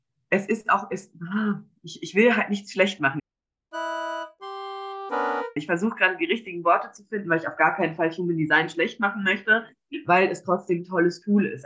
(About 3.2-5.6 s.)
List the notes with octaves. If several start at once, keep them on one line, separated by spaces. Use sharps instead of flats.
E4 D#5 F#6
G4 C6
B3 C#4 D4 A#4 B4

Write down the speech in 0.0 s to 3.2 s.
es ist auch, es, ich, ich will halt nichts schlecht machen.